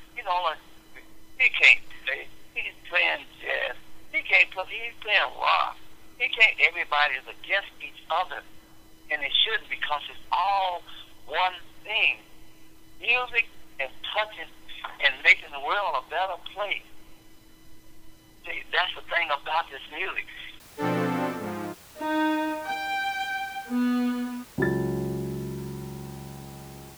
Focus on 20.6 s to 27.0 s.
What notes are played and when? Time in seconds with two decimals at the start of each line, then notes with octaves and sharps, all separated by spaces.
20.77 B2 F3 C4 D4 A4
21.39 G#2 F3
22.01 D#4
22.66 G5
23.69 B3
24.58 C#2 F#3 A6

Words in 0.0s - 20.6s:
You know, like, he can't play, he's playing jazz. He can't play, he's playing rock. He can't, everybody is against each other. And it shouldn't because it's all one thing. Music and touching and making the world a better place. See, that's the thing about this music.